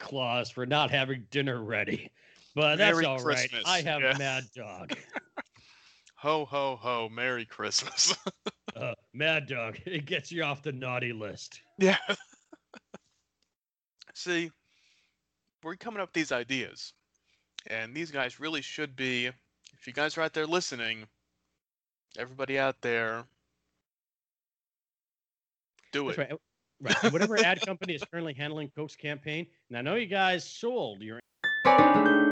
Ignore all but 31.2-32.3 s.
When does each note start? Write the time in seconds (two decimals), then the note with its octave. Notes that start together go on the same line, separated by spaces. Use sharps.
31.44 A6
31.65 C4 B4 C#5 D5 G#5
31.78 D4 D#4 G4 B4 C#5
31.94 G#3 A3
32.05 G6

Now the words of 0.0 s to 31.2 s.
Claus for not having dinner ready. But that's Merry all right. Christmas." I have Yeah. Mad Dog. Ho, ho, ho. Merry Christmas. Uh, Mad Dog. It gets you off the naughty list. yeah. See, we're coming up with these ideas. And these guys really should be, if you guys are out there listening, everybody out there, do That's it. right. Right. Whatever ad company is currently handling Coke's campaign, and I know you guys sold your